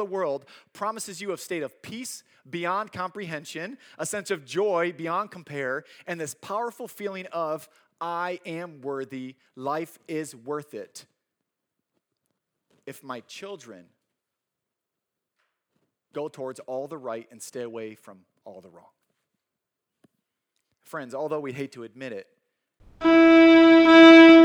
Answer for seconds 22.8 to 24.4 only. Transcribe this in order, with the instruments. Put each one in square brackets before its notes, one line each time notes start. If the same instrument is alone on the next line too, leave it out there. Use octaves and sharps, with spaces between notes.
[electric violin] E4
E4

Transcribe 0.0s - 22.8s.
world, promises you a state of peace beyond comprehension, a sense of joy beyond compare, and this powerful feeling of, I am worthy, life is worth it. If my children go towards all the right and stay away from all the wrong. Friends, although we hate to admit it,